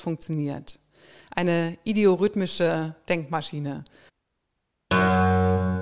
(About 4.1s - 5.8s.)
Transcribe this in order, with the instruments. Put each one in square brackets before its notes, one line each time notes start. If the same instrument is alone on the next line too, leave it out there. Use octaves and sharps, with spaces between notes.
[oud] F#2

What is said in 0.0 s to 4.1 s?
funktioniert. Eine ideorhythmische Denkmaschine.